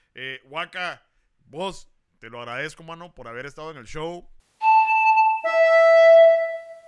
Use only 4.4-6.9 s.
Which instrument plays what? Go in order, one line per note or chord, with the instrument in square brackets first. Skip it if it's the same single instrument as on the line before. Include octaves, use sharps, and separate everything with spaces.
[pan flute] A5
[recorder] E5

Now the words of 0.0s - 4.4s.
Eh, Waka, vos te lo agradezco, mano, por haber estado en el show.